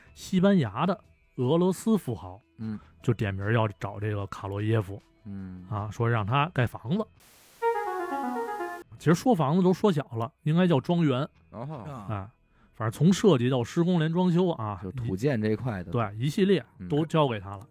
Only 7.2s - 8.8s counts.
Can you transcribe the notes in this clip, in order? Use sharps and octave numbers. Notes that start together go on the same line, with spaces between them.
A#4
G#4
F#4
F4
C#4
B3
A#4
G#4
F4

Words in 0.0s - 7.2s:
西班牙的俄罗斯富豪嗯就点名要找这个卡洛耶夫嗯啊，说让他盖房子。